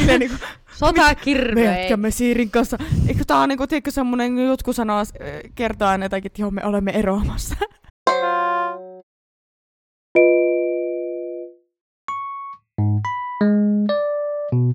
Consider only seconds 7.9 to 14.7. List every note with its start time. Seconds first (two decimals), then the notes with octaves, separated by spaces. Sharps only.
8.07 F#3 C5
8.22 F4
10.15 F4 B4 D#5 D7
12.08 C#6
12.78 G#2
13.05 B5
13.41 G#3
13.89 D5
14.52 B2